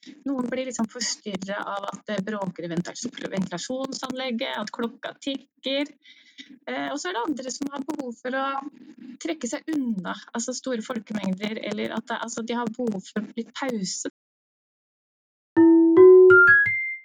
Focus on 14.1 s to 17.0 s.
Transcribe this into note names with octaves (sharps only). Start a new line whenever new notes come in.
E4
F#4
F6
G#6
C7